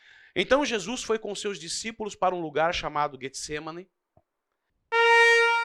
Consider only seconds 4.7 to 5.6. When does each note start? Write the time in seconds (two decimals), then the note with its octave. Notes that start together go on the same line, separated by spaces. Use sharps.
4.93 A#4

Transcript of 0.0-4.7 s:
Então Jesus foi com seus discípulos para um lugar chamado Getsemane